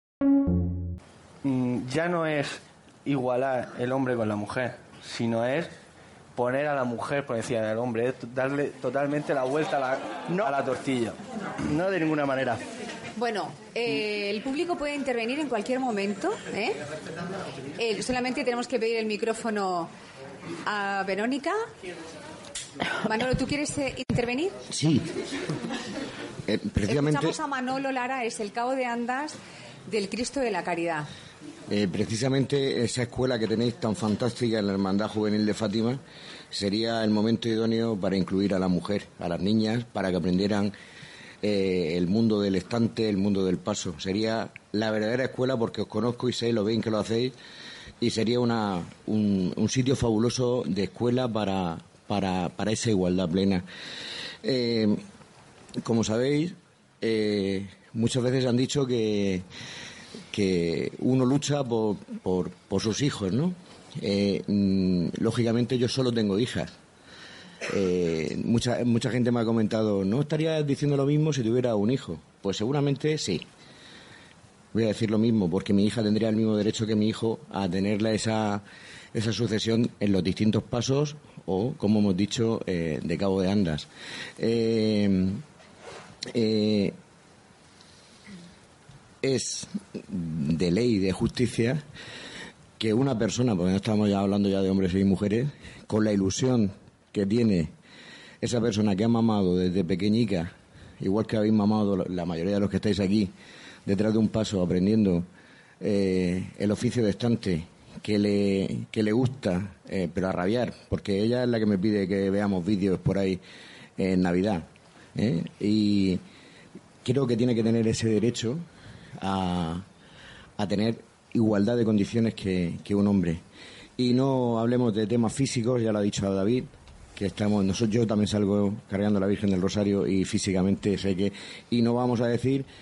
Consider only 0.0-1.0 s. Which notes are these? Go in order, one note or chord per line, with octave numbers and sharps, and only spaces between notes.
C#4
F2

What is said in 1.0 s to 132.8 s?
mm, ya no es igualar el hombre con la mujer, sino es poner a la mujer por encima del hombre, es darle totalmente la vuelta a la, a la tortilla. No de ninguna manera. Bueno, eh, el público puede intervenir en cualquier momento. ¿eh? Eh, solamente tenemos que pedir el micrófono a Verónica. Manolo, ¿tú quieres eh, intervenir? Sí. Eh, precisamente, Escuchamos a Manolo Lara, es el cabo de andas del Cristo de la Caridad. Eh, precisamente esa escuela que tenéis tan fantástica en la Hermandad Juvenil de Fátima sería el momento idóneo para incluir a la mujer, a las niñas, para que aprendieran eh, el mundo del estante, el mundo del paso. Sería la verdadera escuela porque os conozco y sé lo bien que lo hacéis y sería una, un, sitio fabuloso de escuela para, para, para esa igualdad plena. Eh, como sabéis, muchas veces han dicho que, que uno lucha por, por, sus hijos, ¿no? Eh, mm, lógicamente yo solo tengo hijas. Eh, mucha, mucha gente me ha comentado, ¿no estarías diciendo lo mismo si tuviera un hijo? Pues seguramente sí. Voy a decir lo mismo, porque mi hija tendría el mismo derecho que mi hijo a tenerla esa, esa sucesión en los distintos pasos o, como hemos dicho, eh, de cabo de andas. Eh, es de ley, de justicia, que una persona, porque no estamos ya hablando ya de hombres y mujeres, con la ilusión que tiene esa persona que ha mamado desde pequeñica, igual que habéis mamado la mayoría de los que estáis aquí, detrás de un paso aprendiendo eh, el oficio de estante que le, que le gusta, eh, pero a rabiar, porque ella es la que me pide que veamos vídeos por ahí en Navidad. ¿eh? Y creo que tiene que tener ese derecho a, a tener igualdad de condiciones que, que un hombre. Y no hablemos de temas físicos, ya lo ha dicho David, que estamos, nosotros, yo también salgo cargando a la Virgen del Rosario y físicamente sé que, y no vamos a decir,